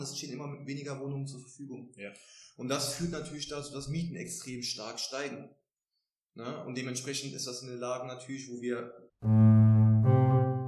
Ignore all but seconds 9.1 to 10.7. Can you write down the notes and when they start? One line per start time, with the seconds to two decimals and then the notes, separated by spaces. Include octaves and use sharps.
9.25 A2
10.04 C3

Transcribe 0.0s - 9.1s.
es stehen immer weniger Wohnungen zur Verfügung. Ja. Und das führt natürlich dazu, dass Mieten extrem stark steigen. Ne? Und dementsprechend ist das in den Lagen natürlich, wo wir